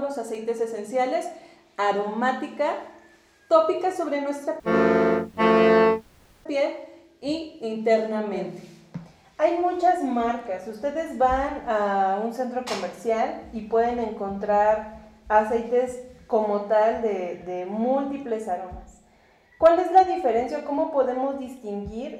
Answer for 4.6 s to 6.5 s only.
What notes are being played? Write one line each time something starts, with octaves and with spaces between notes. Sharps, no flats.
F#2 F3 A3
F#2 F3 A3